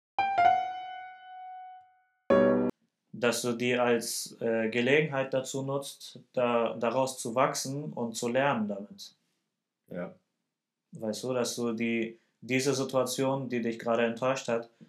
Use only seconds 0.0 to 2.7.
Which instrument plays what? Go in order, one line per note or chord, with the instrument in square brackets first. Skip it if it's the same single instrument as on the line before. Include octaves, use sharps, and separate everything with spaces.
[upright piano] G5
F5
F#5
B1 B2 G3 C#5